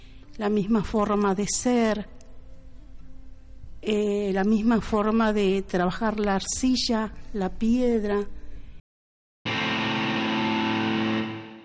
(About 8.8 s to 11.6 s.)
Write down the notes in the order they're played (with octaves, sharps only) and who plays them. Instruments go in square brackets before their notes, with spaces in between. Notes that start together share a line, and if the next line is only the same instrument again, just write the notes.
[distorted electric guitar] A2 C4